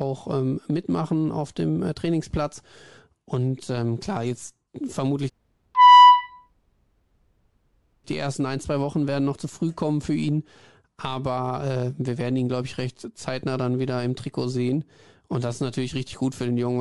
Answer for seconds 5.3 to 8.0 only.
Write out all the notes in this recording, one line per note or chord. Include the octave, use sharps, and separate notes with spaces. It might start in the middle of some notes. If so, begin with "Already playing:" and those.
B5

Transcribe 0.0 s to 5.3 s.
auch ähm, mitmachen auf dem äh, Trainingsplatz. Und ähm, klar, jetzt vermutlich